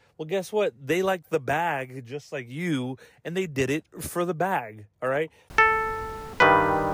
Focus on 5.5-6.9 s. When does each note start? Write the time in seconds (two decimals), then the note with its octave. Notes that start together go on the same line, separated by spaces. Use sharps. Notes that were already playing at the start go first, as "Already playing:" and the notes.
5.58 A4
6.40 G2 D#3 G3 B4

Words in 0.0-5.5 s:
Well, guess what? They like the bag just like you, and they did it for the bag. All right.